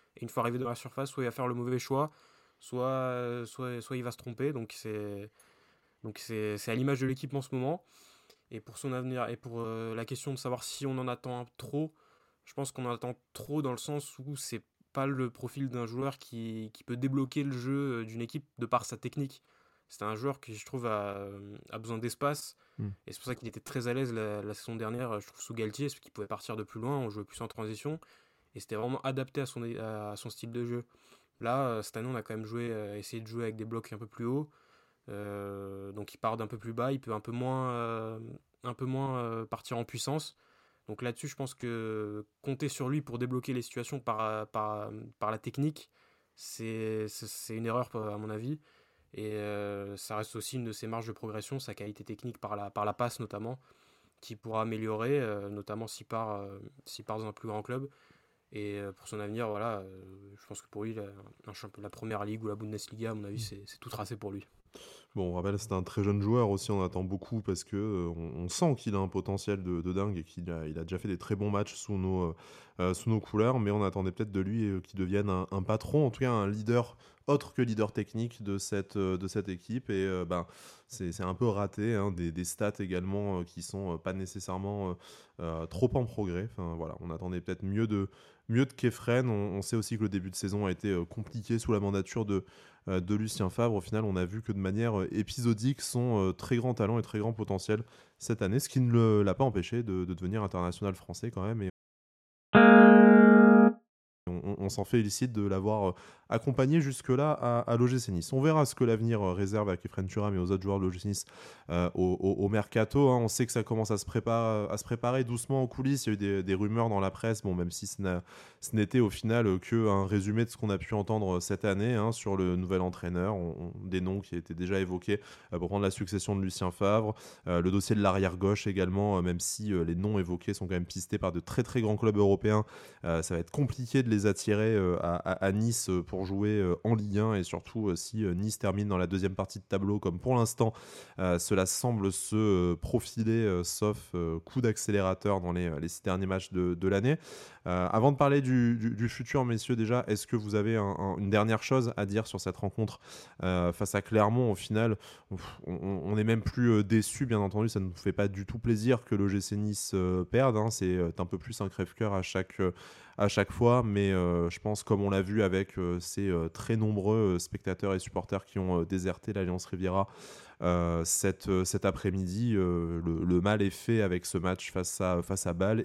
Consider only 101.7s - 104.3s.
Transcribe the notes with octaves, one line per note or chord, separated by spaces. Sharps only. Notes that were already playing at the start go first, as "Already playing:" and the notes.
G#3 A#3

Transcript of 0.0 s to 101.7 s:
Et une fois arrivé dans la surface, soit il va faire le mauvais choix, soit, soit, soit il va se tromper. Donc c'est, donc c'est, c'est à l'image de l'équipe en ce moment. Et pour son avenir, et pour euh, la question de savoir si on en attend trop, je pense qu'on en attend trop dans le sens où c'est pas le profil d'un joueur qui, qui, peut débloquer le jeu euh, d'une équipe de par sa technique. C'est un joueur qui, je trouve, a, a besoin d'espace. Hmm. Et c'est pour ça qu'il était très à l'aise la, saison dernière, je trouve, sous Galtier, parce qu'il pouvait partir de plus loin, on jouait plus en transition. Et c'était vraiment adapté à son, à son style de jeu. Là, euh, cette année, on a quand même joué, euh, essayé de jouer avec des blocs un peu plus hauts. donc il part d'un peu plus bas, il peut un peu moins, un peu moins partir en puissance. Donc là-dessus, je pense que compter sur lui pour débloquer les situations par, par, par la technique, c'est une erreur à mon avis. Et euh, ça reste aussi une de ses marges de progression, sa qualité technique par la, par la passe notamment, qui pourra améliorer, euh, notamment s'il part, euh, part dans un plus grand club. Et pour son avenir, voilà, je pense que pour lui, la, la première ligue ou la Bundesliga, à mon avis, c'est tout tracé pour lui. Bon, on rappelle, c'est un très jeune joueur aussi, on attend beaucoup parce que euh, on, sent qu'il a un potentiel de, dingue et qu'il a, déjà fait des très bons matchs sous nos, euh, euh, sous nos couleurs, mais on attendait peut-être de lui qu'il devienne un, patron, en tout cas un leader autre que leader technique de cette, de cette équipe. Et ben, c'est, un peu raté, hein, des, des, stats également qui sont pas nécessairement trop en progrès. Enfin, voilà, on attendait peut-être mieux de, mieux de Kefren. On, sait aussi que le début de saison a été compliqué sous la mandature de, euh, de Lucien Favre, au final, on a vu que de manière euh, épisodique, son euh, très grand talent et très grand potentiel cette année, ce qui ne l'a pas empêché de, devenir international français quand même, et